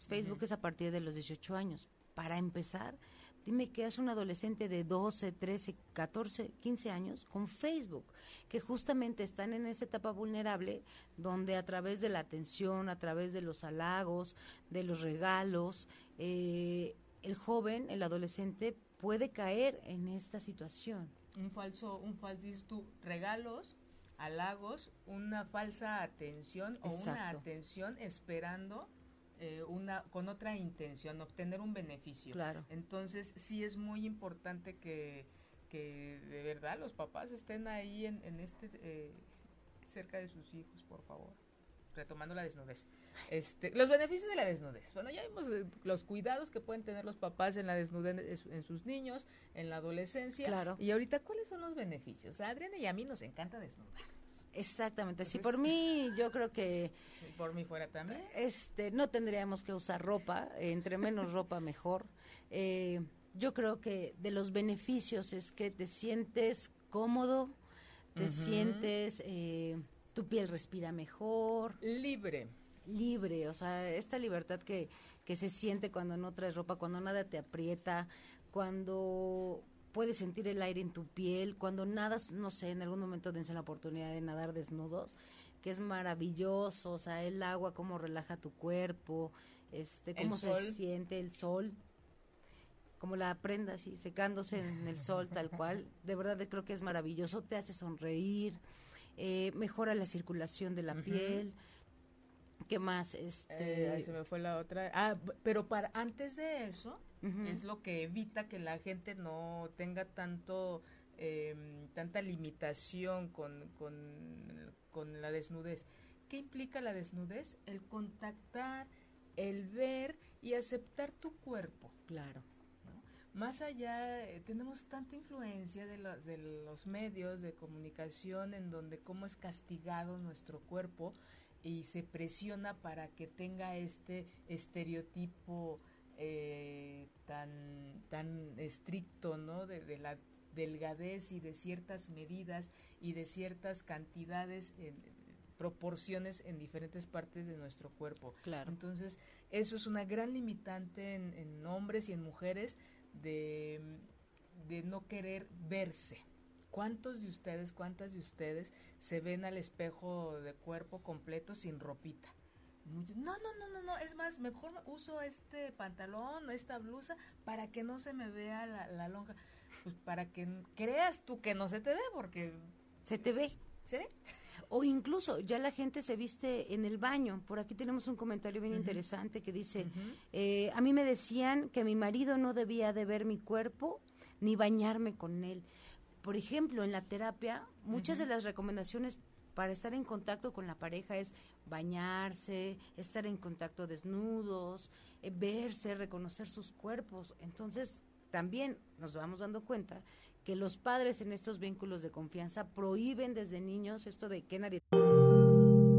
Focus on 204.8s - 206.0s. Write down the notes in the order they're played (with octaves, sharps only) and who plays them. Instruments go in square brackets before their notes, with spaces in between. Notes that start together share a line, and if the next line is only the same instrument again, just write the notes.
[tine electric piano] F3 G4 A#4
C3
G#3